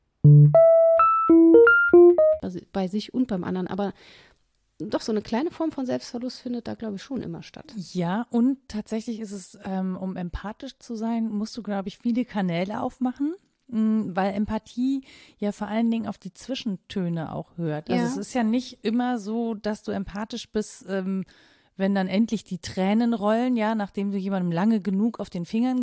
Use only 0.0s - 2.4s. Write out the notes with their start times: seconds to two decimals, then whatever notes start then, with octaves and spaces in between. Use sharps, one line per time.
0.25 D3
0.55 E5
0.99 E6
1.30 E4
1.54 A#4
1.67 F6
1.94 F4
2.18 D#5